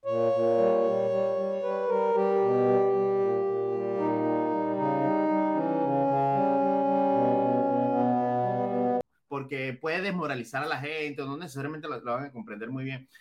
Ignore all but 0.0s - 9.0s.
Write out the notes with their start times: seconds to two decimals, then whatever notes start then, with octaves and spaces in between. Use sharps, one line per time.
0.05 A#2 C#5
0.32 A#2
0.57 G3
0.84 G3
1.10 G3
1.37 G3
1.62 G3 B4
1.89 G3 A#4
2.14 G3 G4
2.41 B2
2.67 G3
2.93 G3
3.20 A#2
3.46 A#2
3.72 G3
3.98 A#2 D#4
4.24 G3
4.51 G3
4.76 C#3 D#4
5.03 G3
5.29 G3
5.54 E3 C#4
5.81 C#3
6.07 C#3
6.33 G3
6.60 G3
6.85 G3
7.12 B2
7.38 B2
7.64 B2
7.90 B2 B3
8.16 B2
8.42 G3
8.68 B2 B3